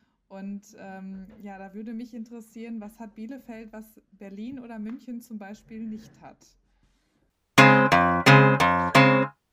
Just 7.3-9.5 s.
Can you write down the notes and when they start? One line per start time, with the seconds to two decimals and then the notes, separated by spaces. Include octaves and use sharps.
7.58 C#3 G#3 C4
7.92 F2
8.26 C#3 G#3 C4
8.60 F2
8.95 C#3 G#3 C4